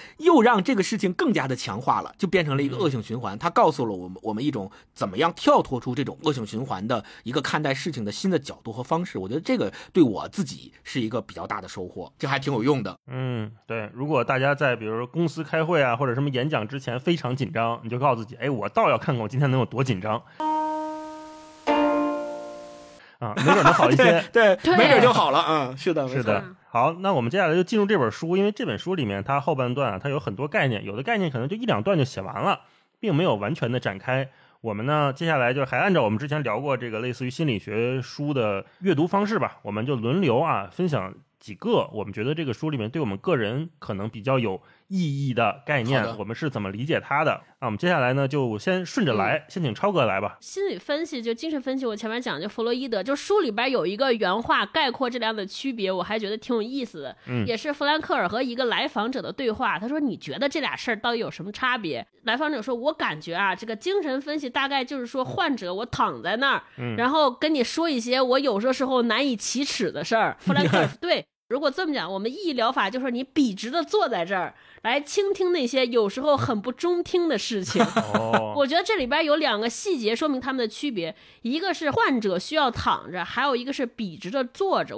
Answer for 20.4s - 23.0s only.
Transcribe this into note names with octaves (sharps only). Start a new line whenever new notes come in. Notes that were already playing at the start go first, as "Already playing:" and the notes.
Already playing: D#4
F3 A#3 D4 F4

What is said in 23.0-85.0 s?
啊，没准能好一 些。对，对没准就好了啊、嗯！是的，是的，好，那我们接下来就进入这本书，因为这本书里面它后半段啊，它有很多概念，有的概念可能就一两段就写完了，并没有完全的展开。我们呢，接下来就还按照我们之前聊过这个类似于心理学书的阅读方式吧，我们就轮流啊分享几个我们觉得这个书里面对我们个人可能比较有意义的概念，我们是怎么理解它的。那我们接下来呢，就先顺着来，先请超哥来吧。心理分析就精神分析，我前面讲就弗洛伊德，就书里边有一个原话概括这两的区别，我还觉得挺有意思的。嗯也是弗兰克尔和一个来访者的对话。他说：“你觉得这俩事儿到底有什么差别？”来访者说：“我感觉啊，这个精神分析大概就是说，患者我躺在那儿，嗯然后跟你说一些我有的时候难以启齿的事儿。” 弗兰克尔：“对。”如果这么讲，我们意义疗法就是你笔直的坐在这儿，来倾听那些有时候很不中听的事情。哦，我觉得这里边有两个细节说明他们的区别，一个是患者需要躺着，还有一个是笔直的坐着。